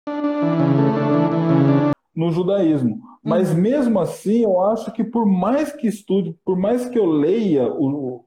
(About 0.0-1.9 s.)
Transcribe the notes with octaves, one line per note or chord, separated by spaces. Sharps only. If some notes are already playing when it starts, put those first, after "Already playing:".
D4
D4
E3
C#3
A3
D4
E3
E3
C#3
D4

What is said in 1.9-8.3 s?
no judaísmo. Mas uhum. mesmo assim, eu acho que por mais que estude, por mais que eu leia o,